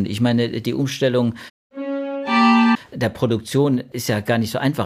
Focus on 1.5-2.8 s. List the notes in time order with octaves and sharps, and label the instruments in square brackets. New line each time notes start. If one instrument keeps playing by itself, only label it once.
[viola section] C#4
[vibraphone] A#3 [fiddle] G4 [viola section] A5 B5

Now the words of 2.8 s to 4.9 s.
der Produktion ist ja gar nicht so einfach.